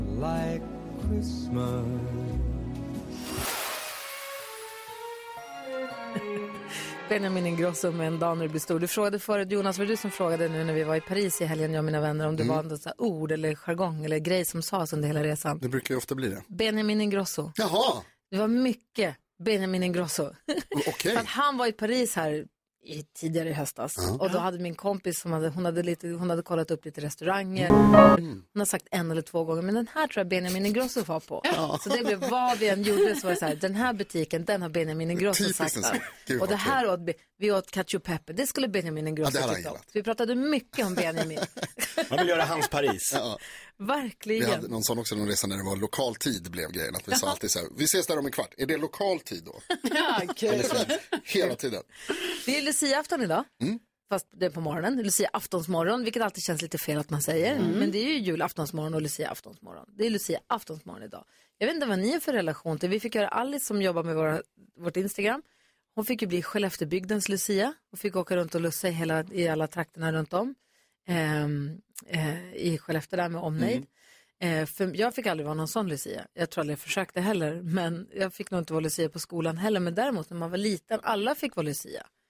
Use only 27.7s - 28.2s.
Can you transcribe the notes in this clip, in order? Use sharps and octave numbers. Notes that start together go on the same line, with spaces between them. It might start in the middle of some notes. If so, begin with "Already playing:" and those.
Already playing: C#3 G#3
D#5
C#5